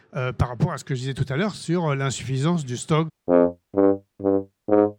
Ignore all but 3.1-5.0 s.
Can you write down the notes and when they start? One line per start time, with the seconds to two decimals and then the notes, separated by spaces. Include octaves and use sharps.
3.28 F2
3.74 G2
4.21 G2
4.68 G#2